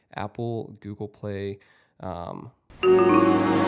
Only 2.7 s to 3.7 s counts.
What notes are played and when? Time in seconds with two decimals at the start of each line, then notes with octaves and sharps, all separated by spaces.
2.82 G#2 D#3 F#3 A#3 C#4 F#4
2.99 F4
3.09 D#4
3.14 E4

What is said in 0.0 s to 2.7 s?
Apple, Google Play, um,